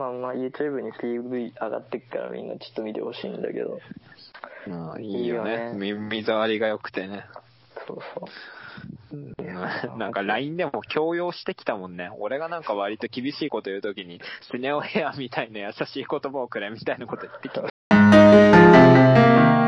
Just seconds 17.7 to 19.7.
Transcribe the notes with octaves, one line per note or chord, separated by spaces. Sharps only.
G#2
D#4
G#3
F3
C3
C3
A#3
D#3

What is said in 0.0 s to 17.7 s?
まあまあ YouTube に PV 上がってっからみんなちょっと見てほしいんだけど。うん、いいよね。ねみ水割りが良くてね。そうそう。うんなんか LINE でも強要してきたもんね。俺がなんか割と厳しいこと言うときに、スネ夫ヘアみたいな優しい言葉をくれみたいなこと言ってきた。